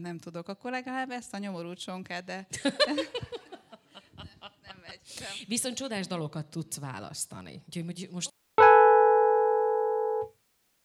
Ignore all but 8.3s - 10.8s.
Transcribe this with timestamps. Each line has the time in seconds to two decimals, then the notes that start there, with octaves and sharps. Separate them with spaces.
8.58 A4 B4 G#5